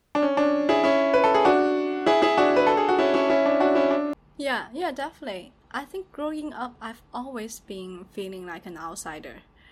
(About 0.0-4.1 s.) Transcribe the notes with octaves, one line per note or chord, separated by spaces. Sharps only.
D4
C#4
D4
E4 G#4
C#4 E4
B4
A4
G#4
D4 F#4
E4 G#4
E4 G#4
D4 F#4
B4
A4
G#4
F#4
C#4 E4
C#4 E4
C#4 E4
D4
D4 F#4
C#4 E4
D4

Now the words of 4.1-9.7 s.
Yeah, yeah, definitely. I think growing up, I've always been feeling like an outsider.